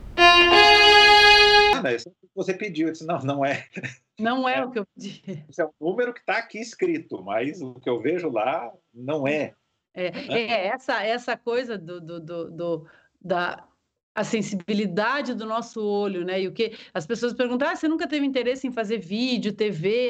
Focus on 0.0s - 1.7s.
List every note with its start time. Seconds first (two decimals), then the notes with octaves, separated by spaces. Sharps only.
0.18 F4
0.52 G#4 G#5